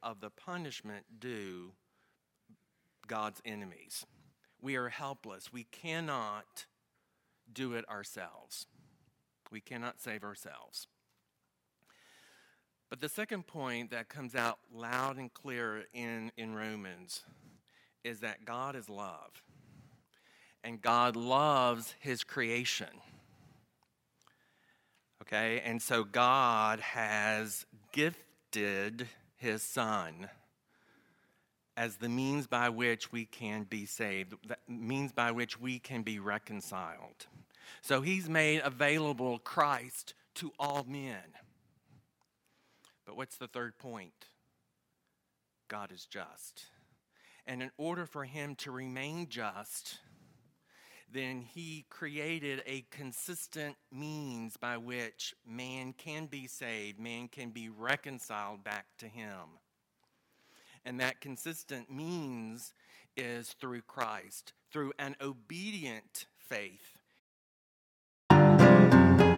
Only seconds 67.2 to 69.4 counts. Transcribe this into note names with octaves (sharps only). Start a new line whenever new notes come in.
G2 D3 F4 A#5
C3 F3 G3 G#3
F#2 C3
F2 G#4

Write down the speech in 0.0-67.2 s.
of the punishment due God's enemies. We are helpless. We cannot do it ourselves. We cannot save ourselves. But the second point that comes out loud and clear in, in Romans is that God is love. And God loves his creation. Okay, and so God has gifted his son as the means by which we can be saved, the means by which we can be reconciled. So he's made available Christ to all men. But what's the third point? God is just. And in order for him to remain just, then he created a consistent means by which man can be saved, man can be reconciled back to him. And that consistent means is through Christ, through an obedient faith